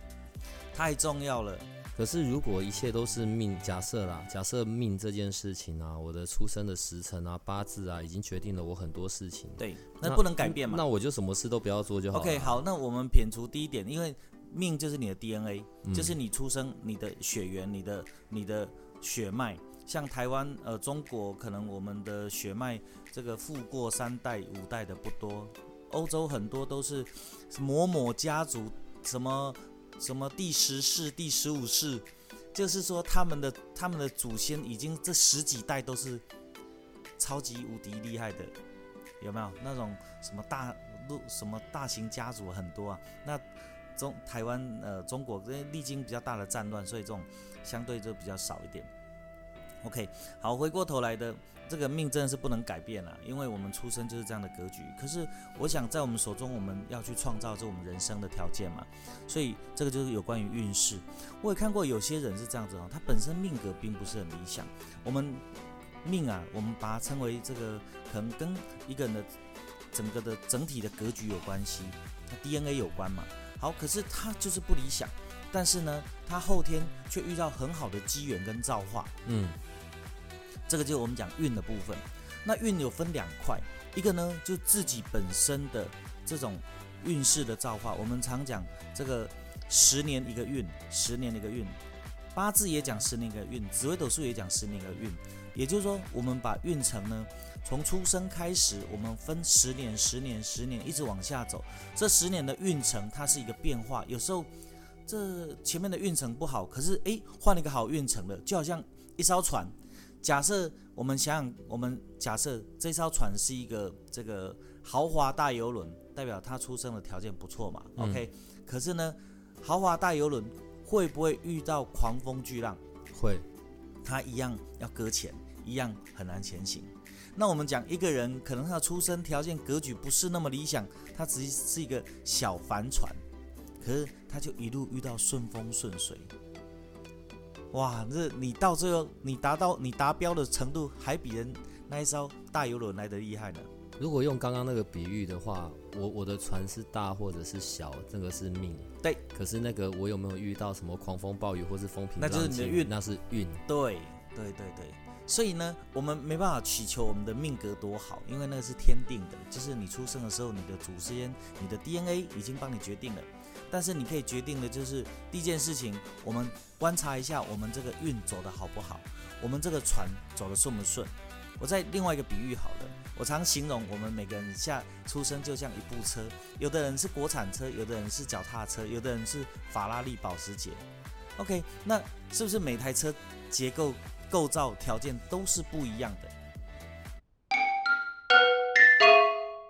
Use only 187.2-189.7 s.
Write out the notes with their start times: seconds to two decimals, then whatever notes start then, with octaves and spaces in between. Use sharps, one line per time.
187.51 G5 C#7
187.86 F6
188.30 B4 F#5 F6 F#6 F7
188.76 A6 A#6 C7
189.00 G#4 E5 F5 C#6 D#7 F7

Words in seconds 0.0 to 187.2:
太重要了。可是，如果一切都是命，假设啦，假设命这件事情啊，我的出生的时辰啊、八字啊，已经决定了我很多事情。对，那不能改变嘛。那我就什么事都不要做就好了。OK，好，那我们撇除第一点，因为 命就是你的 DNA，、嗯就是你出生、你的血缘、你的、你的 血脉。像台湾、呃，中国可能我们的血脉这个富过三代、五代的不多，欧洲很多都是某某家族，什么什么第十世、第十五世，就是说他们的他们的祖先已经这十几代都是超级无敌厉害的，有没有那种什么大陆什么大型家族很多啊？那中台湾呃中国因为历经比较大的战乱，所以这种相对就比较少一点。OK，好，回过头来的这个命真的是不能改变了，因为我们出生就是这样的格局。可是我想在我们手中，我们要去创造这我们人生的条件嘛，所以这个就是有关于运势。我也看过有些人是这样子哦，他本身命格并不是很理想。我们命啊，我们把它称为这个可能跟一个人的整个的整体的格局有关系，他 DNA 有关嘛。好，可是他就是不理想，但是呢，他后天却遇到很好的机缘跟造化。嗯，这个就是我们讲运的部分。那运有分两块，一个呢就自己本身的这种运势的造化，我们常讲这个十年一个运，十年一个运，八字也讲十年一个运，紫微斗数也讲十年一个运。也就是说，我们把运程呢，从出生开始，我们分十年、十年、十年，一直往下走。这十年的运程，它是一个变化。有时候这前面的运程不好，可是诶，换了一个好运程了，就好像一艘船。假设我们想想，我们假设这艘船是一个这个豪华大游轮，代表他出生的条件不错嘛？OK，可是呢，豪华大游轮会不会遇到狂风巨浪？会，它一样要搁浅，一样很难前行。那我们讲一个人，可能他的出生条件格局不是那么理想，他只是一个小帆船，可是他就一路遇到顺风顺水。哇，这你到最后你达到你达标的程度，还比人那一艘大游轮来的厉害呢。如果用刚刚那个比喻的话，我我的船是大或者是小，这个是命。对，可是那个我有没有遇到什么狂风暴雨或是风平浪那就是你的运，那是运。对，对对对。所以呢，我们没办法祈求我们的命格多好，因为那个是天定的，就是你出生的时候，你的祖先、你的 DNA 已经帮你决定了。但是你可以决定的就是第一件事情，我们观察一下我们这个运走的好不好，我们这个船走的顺不顺。我再另外一个比喻好了，我常形容我们每个人下出生就像一部车，有的人是国产车，有的人是脚踏车，有的人是法拉利、保时捷。OK，那 是不是每台车结构？构造条件都是不一样的，